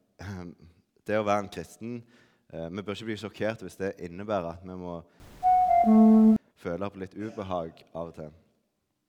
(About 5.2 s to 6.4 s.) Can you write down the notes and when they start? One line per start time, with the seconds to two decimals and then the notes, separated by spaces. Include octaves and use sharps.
5.43 F#5
5.68 F5
5.85 A3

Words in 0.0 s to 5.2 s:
eh, det å være en kristen Vi bør ikke bli sjokkert hvis det innebærer at vi må